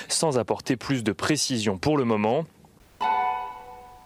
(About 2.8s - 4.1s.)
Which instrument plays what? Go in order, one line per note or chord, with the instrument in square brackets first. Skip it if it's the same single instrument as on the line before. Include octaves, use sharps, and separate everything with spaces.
[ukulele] B4 F#5 A5 B5